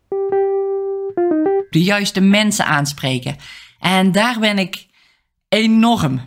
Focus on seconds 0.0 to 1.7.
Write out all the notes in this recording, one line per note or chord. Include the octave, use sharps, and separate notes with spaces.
G4
G4
F4
D#4
G4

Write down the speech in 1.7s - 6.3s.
de juiste mensen aanspreken. En daar ben ik enorm